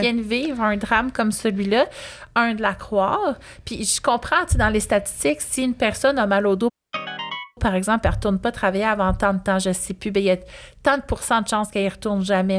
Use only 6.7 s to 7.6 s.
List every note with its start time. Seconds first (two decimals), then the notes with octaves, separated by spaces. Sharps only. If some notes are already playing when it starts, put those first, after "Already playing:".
6.94 D#3 G3 C4 C#5 D#5
7.07 F#5 G#5
7.19 A#5 C6
7.31 B5 C#6